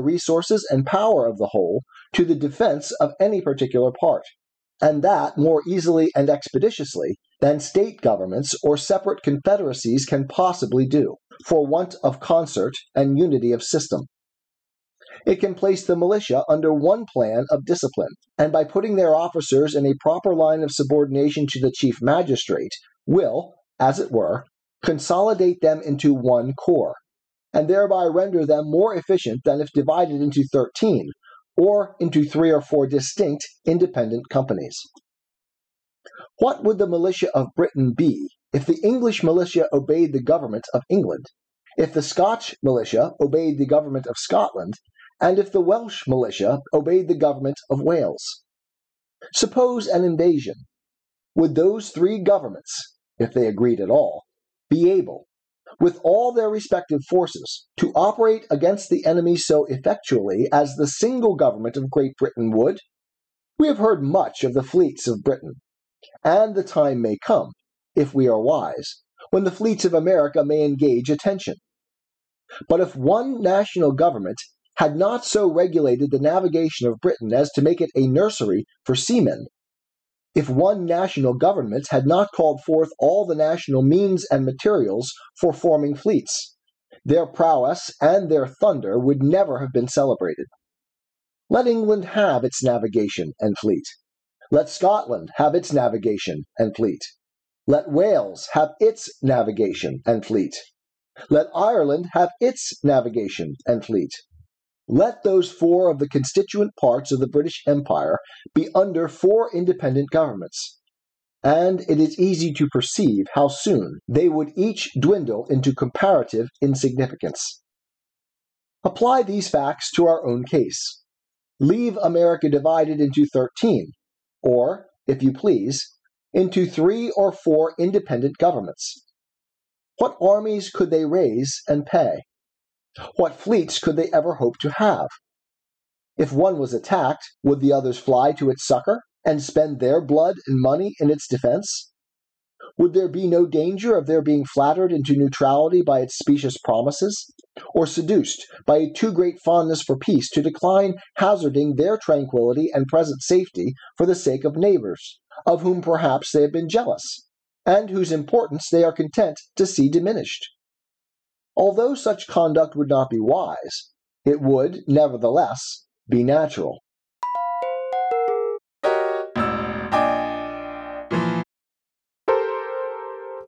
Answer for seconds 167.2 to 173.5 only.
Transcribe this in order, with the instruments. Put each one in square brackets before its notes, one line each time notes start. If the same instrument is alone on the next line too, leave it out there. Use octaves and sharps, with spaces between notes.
[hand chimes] B5
F5
C5
F#5
A#4
G#4
[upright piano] F#4 G4 A#4 C#5 D#5
E1 A1 E6
A#1 D4 D#5 G5 G#5 D6
A#2 E3 F3
[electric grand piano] G4 A4 A#4 C5